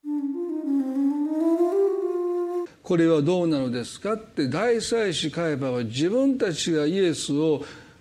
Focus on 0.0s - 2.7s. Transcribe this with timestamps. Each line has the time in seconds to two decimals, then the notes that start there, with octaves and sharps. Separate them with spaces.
0.05 D4
0.19 C#4
0.34 F4
0.50 D#4
0.65 C#4
0.80 C4
0.96 C#4
1.10 D4
1.25 D#4
1.41 E4
1.57 F4
1.72 G4
1.87 F#4
2.02 F4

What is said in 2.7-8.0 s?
これはどうなのですかって大祭司カエバは自分たちがイエスを